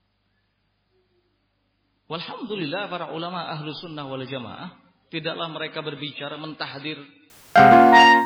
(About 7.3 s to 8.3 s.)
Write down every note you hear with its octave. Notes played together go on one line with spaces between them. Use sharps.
C3 G#3 F5 F#5 G6
A#3 C#4 F4
A#5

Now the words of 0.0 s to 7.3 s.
Walhamdulillah para ulama ahlu sunnah wal jamaah tidaklah mereka berbicara mentahdir